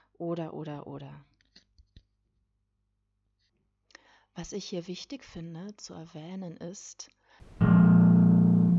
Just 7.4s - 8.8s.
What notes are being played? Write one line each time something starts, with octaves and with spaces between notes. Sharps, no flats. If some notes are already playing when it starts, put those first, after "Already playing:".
A#2 F3 G#3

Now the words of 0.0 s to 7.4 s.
oder, oder, oder. Was ich hier wichtig finde zu erwähnen ist,